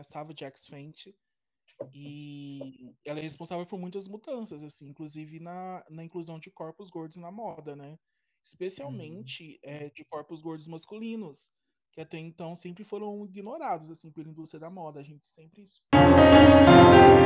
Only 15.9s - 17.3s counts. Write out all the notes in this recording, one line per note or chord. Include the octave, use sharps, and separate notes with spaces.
F2 C3 F3 C#4
D#4
C#4
D#4
F2 C3 F3 F4
G4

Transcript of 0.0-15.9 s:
Savage X Fenty. E ela é responsável por muitas mudanças, assim, inclusive na, na inclusão de corpos gordos na moda, né? Uhum. Especialmente é, de corpos gordos masculinos, que até então sempre foram ignorados, assim, pela indústria da moda. A gente sempre